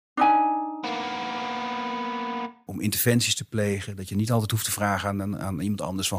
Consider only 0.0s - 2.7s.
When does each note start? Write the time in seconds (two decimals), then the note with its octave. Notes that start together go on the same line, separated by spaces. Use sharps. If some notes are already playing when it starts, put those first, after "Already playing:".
0.17 D4 D#4 G#5
0.84 A#3 B3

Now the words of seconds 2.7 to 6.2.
Om interventies te plegen. Dat je niet altijd hoeft te vragen aan, aan, iemand anders van...